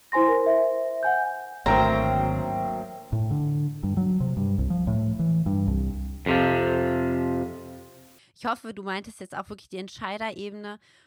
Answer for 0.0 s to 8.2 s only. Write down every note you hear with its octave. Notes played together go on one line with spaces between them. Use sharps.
E4 C5 G#5 C6 A#6
A#4 C5
C5 E5
F#5 G#5 G6
G#1 D2 F#3 A#3 C4 G5 A#5
A2
D3
G2
F#3
C3
G2
C2
F3
A2
E3
G2
C2
F2 C3 F3